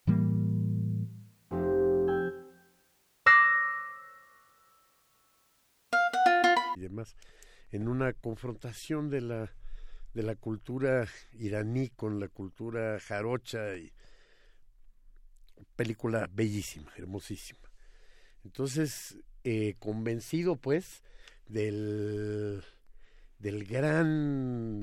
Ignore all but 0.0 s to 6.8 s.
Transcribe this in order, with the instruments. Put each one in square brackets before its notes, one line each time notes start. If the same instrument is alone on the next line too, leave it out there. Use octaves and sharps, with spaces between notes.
[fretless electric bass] A2 E3 G3 A#3
[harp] F1 C4 G4
G5 G#5 E6 G6 G#6
C#5 D6 E6 F#6 A#6 C7
[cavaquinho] F5
F#5
F4
F4
B5